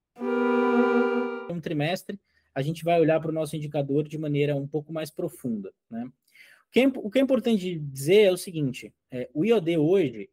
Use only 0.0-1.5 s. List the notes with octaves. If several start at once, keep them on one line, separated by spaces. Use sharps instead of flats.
B3 G4 A#4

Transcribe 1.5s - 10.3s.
um trimestre, a gente vai olhar para o nosso indicador de maneira um pouco mais profunda. Né? O, que é, o que é importante dizer é o seguinte: é, o IOD hoje